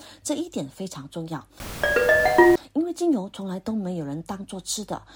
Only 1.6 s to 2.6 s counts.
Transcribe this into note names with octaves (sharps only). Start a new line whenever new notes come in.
D5
B4
D#5
F#5
F4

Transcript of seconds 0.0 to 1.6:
这一点非常重要，